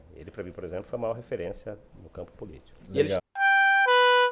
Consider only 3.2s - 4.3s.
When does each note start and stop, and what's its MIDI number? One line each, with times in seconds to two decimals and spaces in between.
3.38 3.85 79
3.87 4.26 71